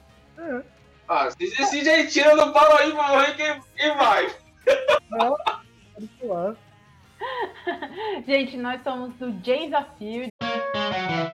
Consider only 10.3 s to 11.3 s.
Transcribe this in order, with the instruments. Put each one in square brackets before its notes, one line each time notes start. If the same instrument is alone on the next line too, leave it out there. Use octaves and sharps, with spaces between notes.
[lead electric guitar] A#3 [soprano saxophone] C#5
[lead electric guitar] G#3
[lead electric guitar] F#3 [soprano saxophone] F#5
[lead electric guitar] E3
[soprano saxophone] E5